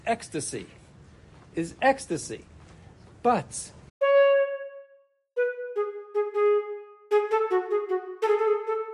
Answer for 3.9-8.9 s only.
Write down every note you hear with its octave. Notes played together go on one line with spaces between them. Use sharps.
C#5
B4
G#4
G#4
G#4
G#4
A4
F#4
G#4
F#4
A4
G#4
A4
G#4
A4